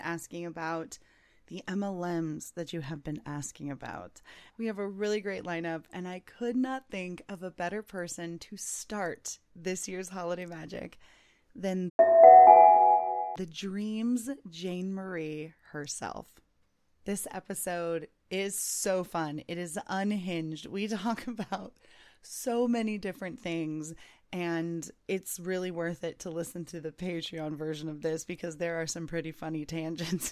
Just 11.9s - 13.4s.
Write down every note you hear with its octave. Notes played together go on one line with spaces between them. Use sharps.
F#4 E5
B4 F#5
F#4 G#5